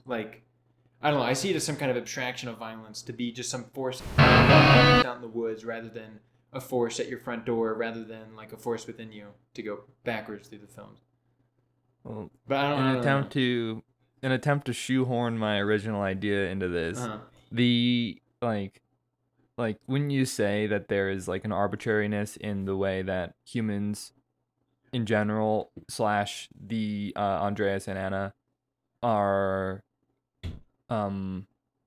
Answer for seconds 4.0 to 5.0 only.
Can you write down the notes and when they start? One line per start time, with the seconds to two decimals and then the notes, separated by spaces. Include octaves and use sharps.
4.19 D2 B2
4.49 C#3 D#4
4.75 B3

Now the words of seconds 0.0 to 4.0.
Like, I don't know. I see it as some kind of abstraction of violence to be just some force